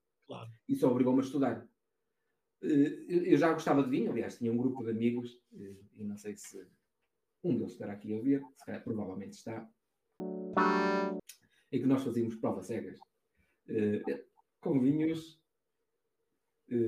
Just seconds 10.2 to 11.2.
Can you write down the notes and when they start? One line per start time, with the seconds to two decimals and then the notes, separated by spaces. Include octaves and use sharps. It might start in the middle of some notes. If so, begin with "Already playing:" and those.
Already playing: F#3 A3 D4
10.56 F#3 G3 A3 D4